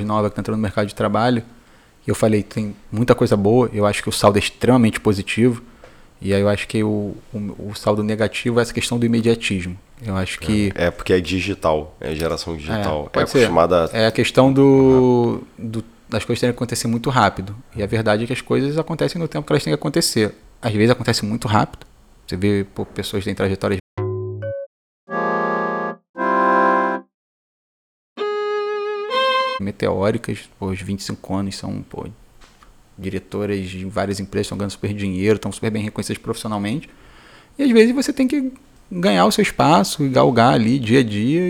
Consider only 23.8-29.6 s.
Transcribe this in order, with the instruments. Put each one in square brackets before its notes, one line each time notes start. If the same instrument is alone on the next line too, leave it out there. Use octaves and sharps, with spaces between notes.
[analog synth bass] G#2 [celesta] F#4
[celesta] C#5
[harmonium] F3 G#3 A#3 G4 C#5
G3 C4 E4 F4 C5
[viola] G#4
C5 C6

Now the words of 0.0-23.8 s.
nova que está entrando no mercado de trabalho, eu falei tem muita coisa boa, eu acho que o saldo é extremamente positivo, e aí eu acho que o, o, o saldo negativo é essa questão do imediatismo. Eu acho que É porque é digital, é geração digital. É, pode ser. acostumada a é a questão do, do- das coisas terem que acontecer muito rápido. E a verdade é que as coisas acontecem no tempo que elas têm que acontecer. Às vezes acontece muito rápido. Você vê pô, pessoas que têm trajetórias